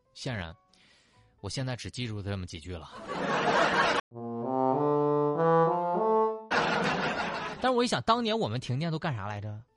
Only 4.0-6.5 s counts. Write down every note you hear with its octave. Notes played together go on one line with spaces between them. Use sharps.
A#2
C3
D3
E3
F3
A3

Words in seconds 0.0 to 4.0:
显然，我现在只记住这么几句了。